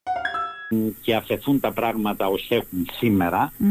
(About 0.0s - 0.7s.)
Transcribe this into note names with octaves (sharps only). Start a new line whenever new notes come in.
F#5
F5
G#6
E6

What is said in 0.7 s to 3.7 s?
και αφαιθούν τα πράγματα ως έχουν σήμερα